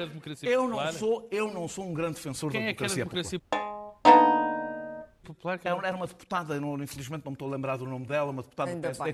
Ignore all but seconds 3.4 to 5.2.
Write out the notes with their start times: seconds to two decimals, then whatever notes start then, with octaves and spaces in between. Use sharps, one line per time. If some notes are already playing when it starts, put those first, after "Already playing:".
3.52 G#3
4.05 D3 A#3 B3 D#4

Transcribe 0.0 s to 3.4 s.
democracia eu popular? não sou, eu não sou um grande defensor Quem da é que era democracia, democracia